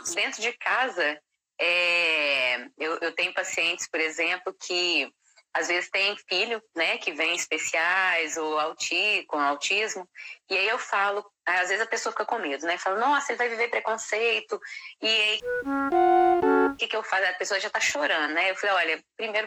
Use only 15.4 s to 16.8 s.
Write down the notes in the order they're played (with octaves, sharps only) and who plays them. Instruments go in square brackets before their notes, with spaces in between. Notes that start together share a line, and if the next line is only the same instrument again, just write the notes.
[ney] B4
C#4
[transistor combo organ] F4 [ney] F#5
[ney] C#4 [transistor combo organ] F#4 A4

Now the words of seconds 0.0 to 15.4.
de, dentro de casa, é, eu, eu tenho pacientes, por exemplo, que às vezes tem filho, né, que vem especiais ou auti, com autismo, e aí eu falo, às vezes a pessoa fica com medo, né, fala, nossa, ele vai viver preconceito, e aí o